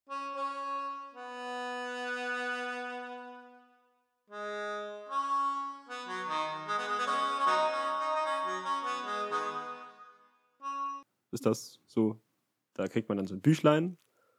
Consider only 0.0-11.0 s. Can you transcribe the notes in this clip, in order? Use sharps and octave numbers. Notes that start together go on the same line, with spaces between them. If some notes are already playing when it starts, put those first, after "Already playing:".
C#4
C#4
B3
G#3
C#4
B3
F#3
D#3
G#3
B3
G#3
B3
G#3 C#4
C#4
F#3 B3 D#4
C#4
D#4
D#4
C#4
F#3
C#4
B3
G#3
D#3 G#3 B3
C#4